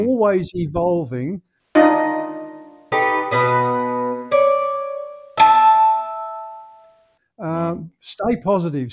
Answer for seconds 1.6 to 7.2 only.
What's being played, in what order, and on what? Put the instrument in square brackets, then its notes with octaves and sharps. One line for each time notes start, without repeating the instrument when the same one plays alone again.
[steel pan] D4 D#4 F4 D#5
[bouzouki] D#4 G4 A4 B4
B2 B3 D#5
C#5 D5
E5 A5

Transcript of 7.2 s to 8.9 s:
Um, stay positive.